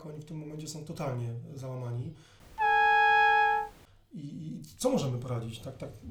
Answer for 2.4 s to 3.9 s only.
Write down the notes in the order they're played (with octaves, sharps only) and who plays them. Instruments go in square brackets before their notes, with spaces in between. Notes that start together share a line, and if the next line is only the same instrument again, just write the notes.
[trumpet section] A4 G#5